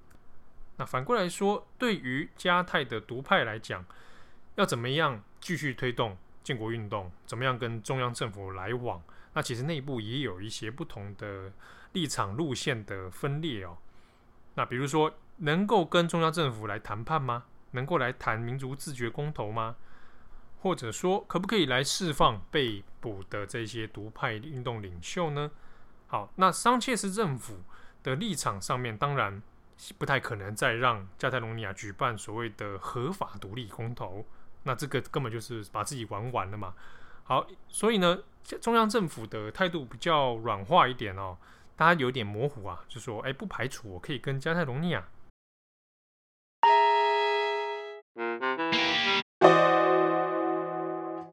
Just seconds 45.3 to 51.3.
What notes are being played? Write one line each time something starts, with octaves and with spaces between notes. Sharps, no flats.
G#4 E5 A#5
A#2
C3
E3
A#3 G4
G3
E3 F#4 C5 D5 D#5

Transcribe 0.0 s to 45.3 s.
那反过来说，对于加泰的独派来讲，要怎么样继续推动建国运动？怎么样跟中央政府来往？那其实内部也有一些不同的立场路线的分裂哦。那比如说，能够跟中央政府来谈判吗？能够来谈民族自决公投吗？或者说，可不可以来释放被捕的这些独派运动领袖呢？好，那桑切斯政府的立场上面，当然不太可能再让加泰罗尼亚举办所谓的合法独立公投，那这个根本就是把自己玩完了嘛。好，所以呢，中央政府的态度比较软化一点哦，大家有点模糊啊，就说，哎，不排除我可以跟加泰罗尼亚